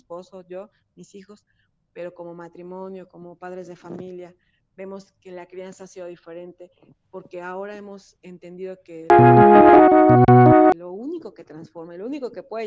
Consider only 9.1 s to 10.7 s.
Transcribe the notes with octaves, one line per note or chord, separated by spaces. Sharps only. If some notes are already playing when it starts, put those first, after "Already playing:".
Already playing: F4 G#4
B2
G#3
D#4
D#4 F#4
D#4
B2
B2 F#4
D#4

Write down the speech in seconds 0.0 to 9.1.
esposo, yo, mis hijos, pero como matrimonio, como padres de familia, vemos que la crianza ha sido diferente, porque ahora hemos entendido que